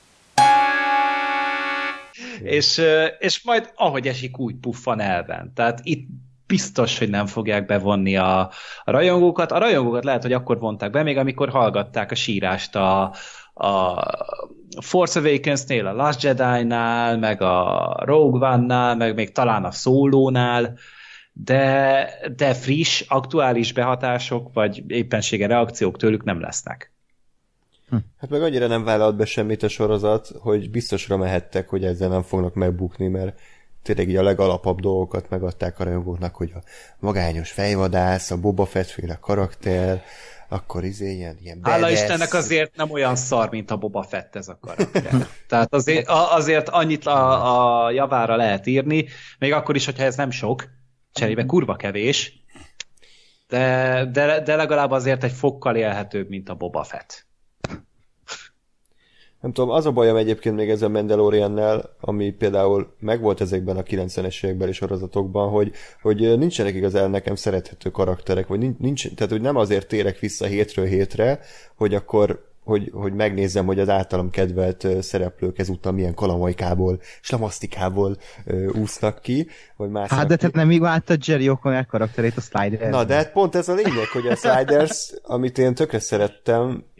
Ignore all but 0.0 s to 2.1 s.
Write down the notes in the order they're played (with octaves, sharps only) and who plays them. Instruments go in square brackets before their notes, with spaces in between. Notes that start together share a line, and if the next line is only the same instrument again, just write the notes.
[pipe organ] C#4 D4 F#4 [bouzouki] G#5